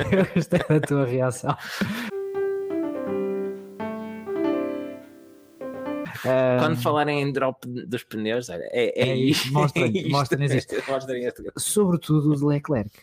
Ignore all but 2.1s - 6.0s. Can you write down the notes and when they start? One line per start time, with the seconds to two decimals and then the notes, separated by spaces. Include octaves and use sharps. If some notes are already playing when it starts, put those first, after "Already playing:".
Already playing: G4
2.35 G4
2.70 E4
2.83 D4
2.95 C4
3.07 G3
3.80 A3
4.26 G4
4.36 E4
4.44 D4
4.53 C4
5.61 C4
5.74 C4
5.86 D4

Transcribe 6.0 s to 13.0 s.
Quando um, falarem em drop dos pneus, olha, é, é, é isto. Mostrem, mostrem isto. mostrem Sobretudo o de Leclerc.